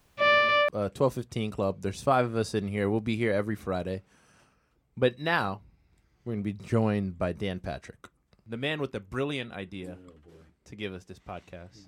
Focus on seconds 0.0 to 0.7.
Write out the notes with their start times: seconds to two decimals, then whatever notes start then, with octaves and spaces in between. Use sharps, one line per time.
0.20 D5